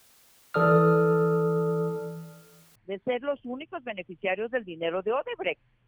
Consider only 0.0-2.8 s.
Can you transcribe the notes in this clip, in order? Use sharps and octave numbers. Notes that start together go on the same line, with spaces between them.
E3 A4 D5 D#6 F6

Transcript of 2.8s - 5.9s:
de ser los únicos beneficiarios del dinero de Odebrecht.